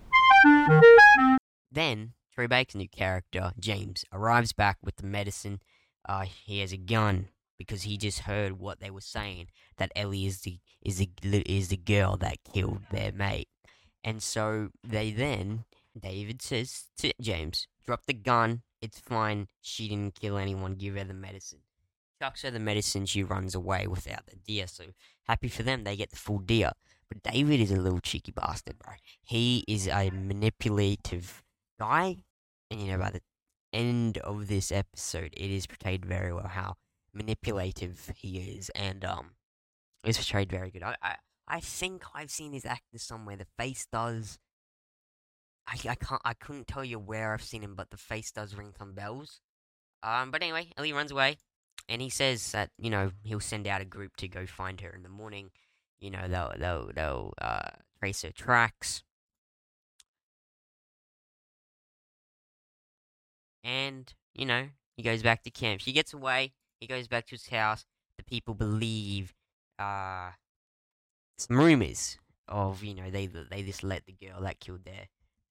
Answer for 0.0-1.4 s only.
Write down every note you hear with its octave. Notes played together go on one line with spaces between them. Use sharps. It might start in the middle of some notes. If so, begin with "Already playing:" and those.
C6
G5
D4
D#3
A#4
G#5
C4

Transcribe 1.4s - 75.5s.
then Troy Baker's new character James arrives back with the medicine uh, he has a gun because he just heard what they were saying that Ellie is the is the is the girl that killed their mate, and so they then David says to James, "Drop the gun. It's fine. She didn't kill anyone. Give her the medicine." Chucks her the medicine. She runs away without the deer. So happy for them. They get the full deer. But David is a little cheeky bastard, bro. He is a manipulative guy, and you know by the end of this episode, it is portrayed very well how manipulative he is, and um, it's portrayed very good. I, I, I think I've seen his actor somewhere. The face does. I, I can't. I couldn't tell you where I've seen him, but the face does ring some bells. Um, but anyway, Ellie runs away, and he says that you know he'll send out a group to go find her in the morning. You know they'll they'll they'll uh, trace her tracks. and you know he goes back to camp. She gets away. He goes back to his house. The people believe uh, some rumors of you know they they just let the girl that killed their